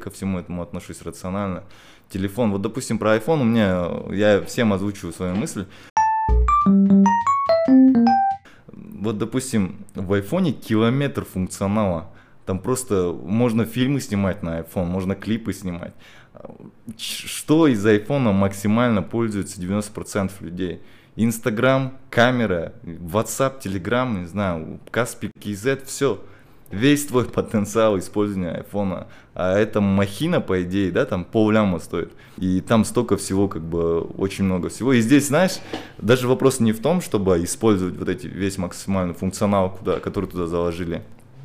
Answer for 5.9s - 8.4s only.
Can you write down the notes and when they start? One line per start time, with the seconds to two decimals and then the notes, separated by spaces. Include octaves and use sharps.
5.97 A5
6.29 A#1
6.48 D6
6.66 G3
6.90 G3
7.06 A#5
7.27 C#6
7.49 E5
7.68 C4
7.95 A#3
8.07 G5